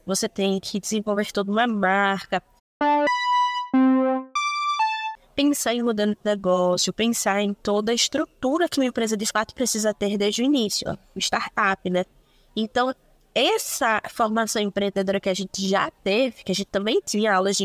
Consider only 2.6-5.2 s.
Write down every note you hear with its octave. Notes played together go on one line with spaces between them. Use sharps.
D4
B5
C4
D6
A5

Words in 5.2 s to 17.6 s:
pensar em mudando de negócio, pensar em toda a estrutura que uma empresa de fato precisa ter desde o início, startup, né? Então, essa formação empreendedora que a gente já teve, que a gente também tinha aulas de